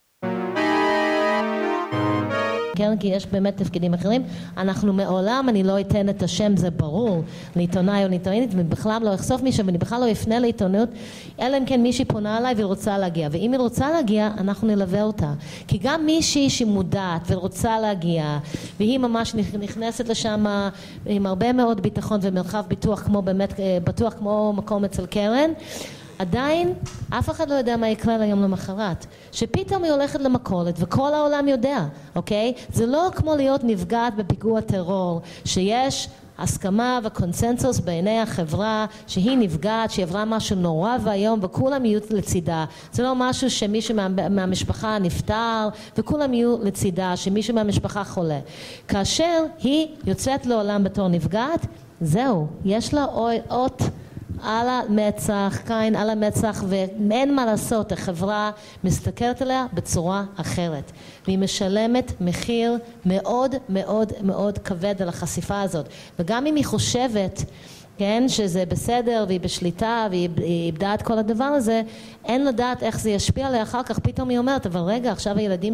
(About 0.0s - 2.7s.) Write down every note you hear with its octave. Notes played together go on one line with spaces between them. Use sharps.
A#2 F#3
A3 D#4 G4 D#5 G#5 B5
F4
G#2 B2 D#4 C6
A3 A#4 C#5 D#5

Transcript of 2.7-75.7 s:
כן? כי יש באמת תפקידים אחרים, אנחנו מעולם, אני לא אתן את השם, זה ברור, לעיתונאי או לעיתונאית, ובכלל לא אחשוף מישהו, ואני בכלל לא אפנה לעיתונות, אלא אם כן מישהי פונה אליי והיא רוצה להגיע. ואם היא רוצה להגיע, אנחנו נלווה אותה. כי גם מישהי שמודעת ורוצה להגיע, והיא ממש נכנסת לשם עם הרבה מאוד ביטחון ומרחב ביטוח, כמו באמת, אה, בטוח כמו מקום אצל קרן, עדיין אף אחד לא יודע מה יקרה ליום למחרת. שפתאום היא הולכת למכולת וכל העולם יודע, אוקיי? זה לא כמו להיות נפגעת בפיגוע טרור, שיש הסכמה וקונסנזוס בעיני החברה שהיא נפגעת, שהיא עברה משהו נורא ואיום וכולם יהיו לצידה. זה לא משהו שמישהו מה, מהמשפחה נפטר וכולם יהיו לצידה, שמישהו מהמשפחה חולה. כאשר היא יוצאת לעולם בתור נפגעת, זהו, יש לה אות על המצח, קין על המצח, ואין מה לעשות, החברה מסתכלת עליה בצורה אחרת. והיא משלמת מחיר מאוד מאוד מאוד כבד על החשיפה הזאת. וגם אם היא חושבת כן, שזה בסדר והיא בשליטה והיא איבדה את כל הדבר הזה, אין לדעת איך זה ישפיע עליה אחר כך, פתאום היא אומרת, אבל רגע, עכשיו הילדים